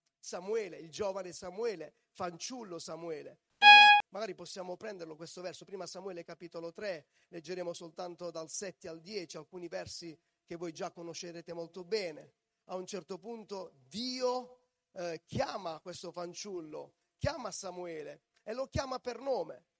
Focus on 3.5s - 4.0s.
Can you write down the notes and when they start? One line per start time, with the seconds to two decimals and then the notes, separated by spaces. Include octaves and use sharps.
3.63 G#5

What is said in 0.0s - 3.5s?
Samuele, il giovane Samuele, fanciullo Samuele.